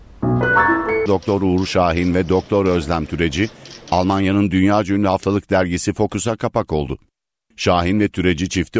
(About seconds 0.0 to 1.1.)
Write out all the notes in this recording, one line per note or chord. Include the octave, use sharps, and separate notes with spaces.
B1
B4 F#6
A#5 C#6 E6 G#6 A6
E4
A4 C#7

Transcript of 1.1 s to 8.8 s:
Doktor Uğur Şahin ve Doktor Özlem Türeci, Almanya'nın dünya ünlü haftalık dergisi Focus'a kapak oldu. Şahin ve Türeci çifti